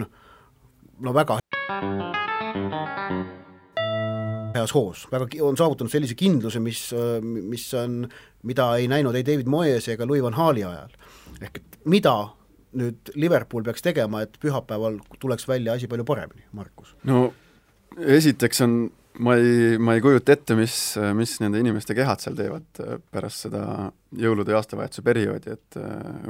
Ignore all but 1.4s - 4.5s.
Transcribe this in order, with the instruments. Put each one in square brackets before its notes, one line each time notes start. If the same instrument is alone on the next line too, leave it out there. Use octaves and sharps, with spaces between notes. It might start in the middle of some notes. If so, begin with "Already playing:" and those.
[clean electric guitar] C#5
G3
G2
F3
G#4
A4
A3
G2
D#3
C#4
G3
F#2
[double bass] A2 [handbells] E5